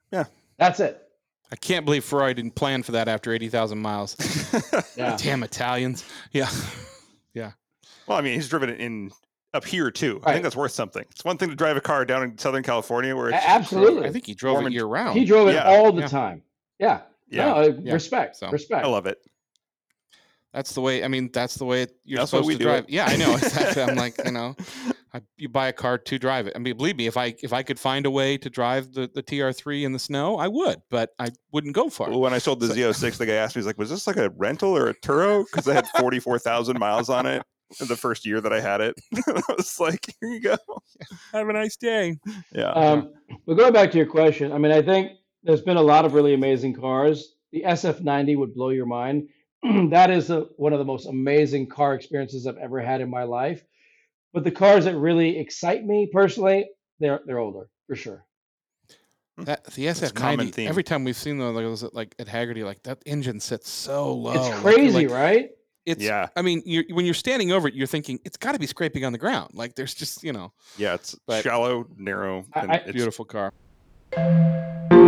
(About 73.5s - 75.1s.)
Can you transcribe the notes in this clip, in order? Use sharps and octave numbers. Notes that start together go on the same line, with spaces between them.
E3 C5
F3 A#3 G4